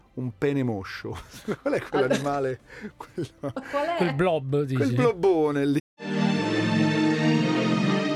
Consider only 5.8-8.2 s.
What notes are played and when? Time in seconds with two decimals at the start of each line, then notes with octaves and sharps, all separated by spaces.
5.96 D#3 G3 A#3 D4 A5
6.30 A2 F3 A3 D#4
6.65 D#3 A3 D#4
6.98 D#3 A#3 D#4 A#5
7.32 C3 F3 A3 D#4 D#5
7.66 D3 G3 D4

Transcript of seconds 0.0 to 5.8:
un pene moscio. Qual è quell'animale? Quello- Qual è? Quel blob, dici? quel blobone lì.